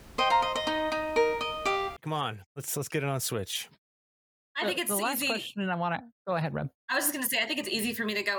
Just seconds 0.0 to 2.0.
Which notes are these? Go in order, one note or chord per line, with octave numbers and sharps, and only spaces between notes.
C5 D#5 G5
F5 A#5
D#5
D#5
D#4
D#4
A#4
D#5
G4 F5